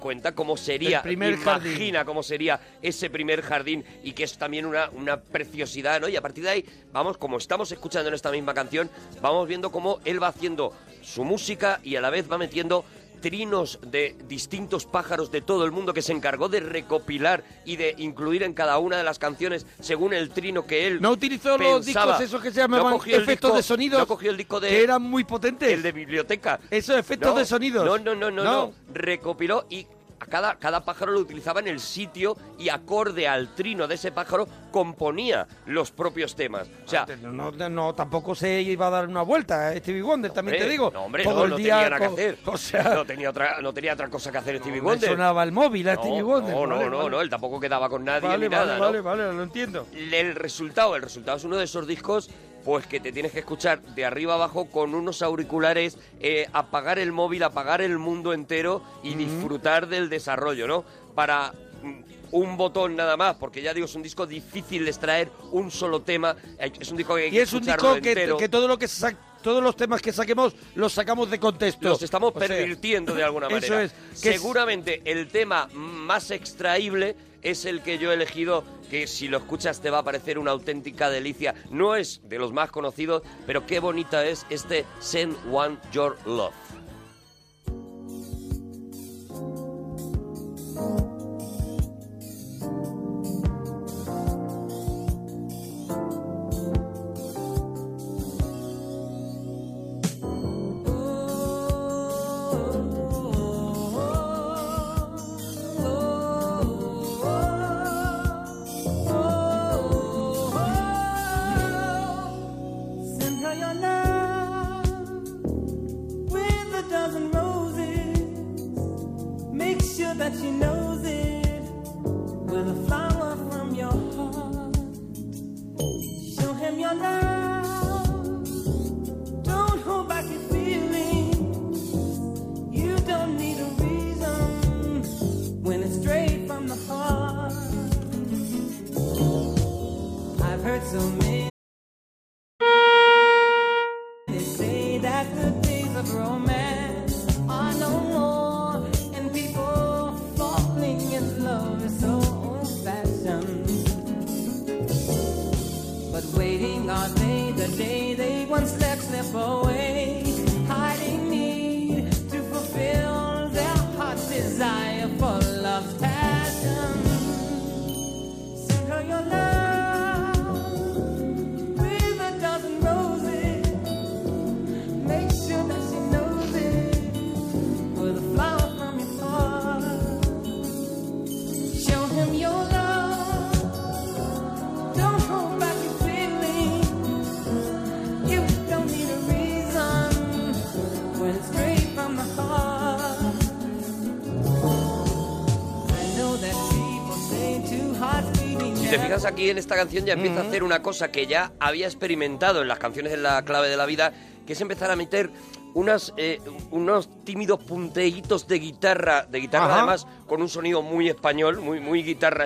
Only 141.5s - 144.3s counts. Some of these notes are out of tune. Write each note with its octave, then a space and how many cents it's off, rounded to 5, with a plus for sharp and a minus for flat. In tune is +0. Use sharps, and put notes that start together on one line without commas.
A#4 +20